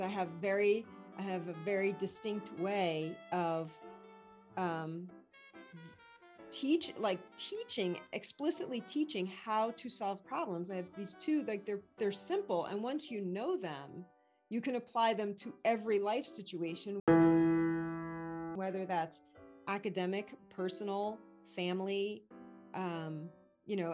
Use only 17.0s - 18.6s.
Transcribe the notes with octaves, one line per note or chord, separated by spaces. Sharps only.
E3